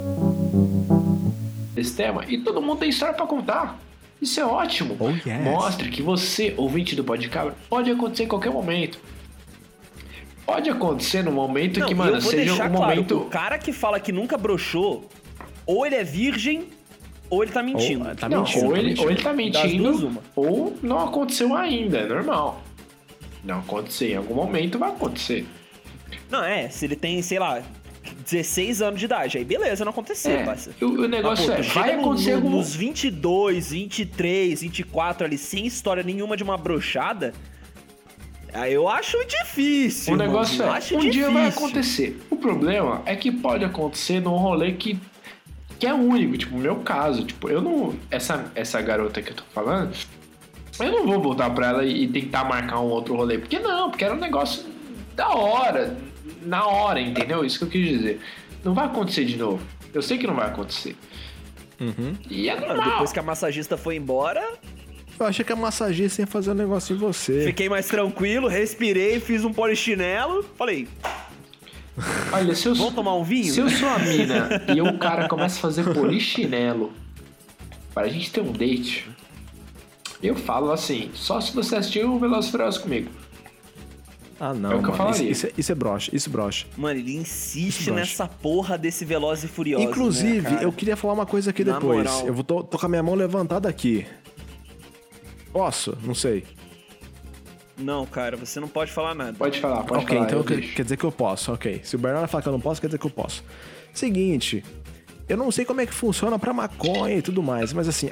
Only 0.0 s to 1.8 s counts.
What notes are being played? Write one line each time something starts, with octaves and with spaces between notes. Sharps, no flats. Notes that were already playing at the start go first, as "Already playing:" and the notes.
Already playing: G2 C#4 C#5
E3 G3
G2
E3 G3
A2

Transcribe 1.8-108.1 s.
esse tema e todo mundo tem história pra contar. Isso é ótimo. Oh, yes. Mostre que você, ouvinte do Podcabra, pode acontecer em qualquer momento. Pode acontecer no momento Não, que, mano, eu vou seja deixar um claro, momento. o cara que fala que nunca broxou, ou ele é virgem, ou ele tá mentindo. Ou- tá não, mentindo, ou, tá ele, mentindo. ou ele tá mentindo, duas, ou não aconteceu ainda, é normal. Não aconteceu, em algum momento vai acontecer. Não, é, se ele tem, sei lá, 16 anos de idade, aí beleza, não aconteceu, É, parça. o, o negócio Mas, pô, é, vai no- acontecer no- algum... nos 22, 23, 24 ali, sem história nenhuma de uma brochada, aí eu acho difícil. O negócio é, um dia vai difícil. acontecer. O problema é que pode acontecer num rolê que, que é único, tipo, o meu caso. Tipo, eu não... Essa, essa garota que eu tô falando, eu não vou voltar pra ela e, e tentar marcar um outro rolê. Porque não, porque era um negócio da hora, na hora, entendeu? Isso que eu quis dizer. Não vai acontecer de novo. Eu sei que não vai acontecer. E é Mano, normal. depois que a massagista foi embora, Eu achei que a massagista ia fazer um negócio em você. fiquei mais tranquilo, respirei, fiz um polichinelo, falei, Olha, se eu, tomar um vinho? Se eu sou a mina e o cara começa a fazer polichinelo para a gente ter um date, eu falo assim, só se você assistiu o Velozes Furiosos comigo. Ah, não, É o que eu mano. Isso, falaria. isso, é- isso é broxa, isso brocha. Mano, ele insiste Broxa. nessa porra desse Veloz e Furioso. Inclusive, né, eu queria falar uma coisa aqui Na depois. moral. Eu vou tô, tô com a minha mão levantada aqui. Posso? Não sei. Não, cara, você não pode falar nada. Pode falar, pode ok, falar. então eu quer, quer dizer que eu posso, ok. Se o Bernardo falar que eu não posso, quer dizer que eu posso. Seguinte, eu não sei como é que funciona pra maconha e tudo mais, mas assim,